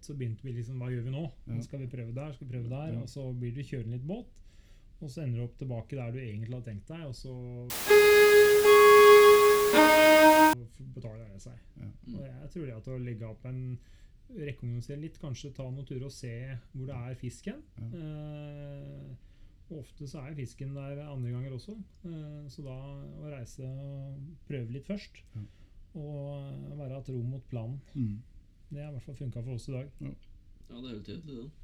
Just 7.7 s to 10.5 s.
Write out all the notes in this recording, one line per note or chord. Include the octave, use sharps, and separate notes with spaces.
G#4
G#4 C#6
D#4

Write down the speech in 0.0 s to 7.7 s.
Så begynte vi liksom Hva gjør vi nå? Ja. Skal vi prøve der? Skal vi prøve der? Og så blir du kjørende litt båt. Og så ender du opp tilbake der du egentlig hadde tenkt deg, og så